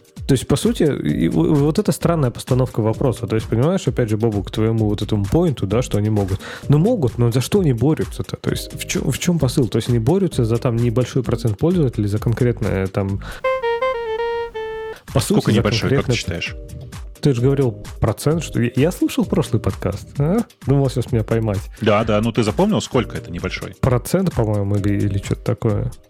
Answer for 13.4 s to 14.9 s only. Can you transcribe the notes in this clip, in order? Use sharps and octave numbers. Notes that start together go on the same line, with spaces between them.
C5
A#4
C5
A#4
A4
A#4
A4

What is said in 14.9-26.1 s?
По Сколько сути, небольшой, конкретное... как ты считаешь? Ты же говорил процент, что... Я слушал прошлый подкаст. А? Думал сейчас меня поймать. Да, да. Ну, ты запомнил, сколько это небольшой? Процент, по-моему, или, или что-то такое.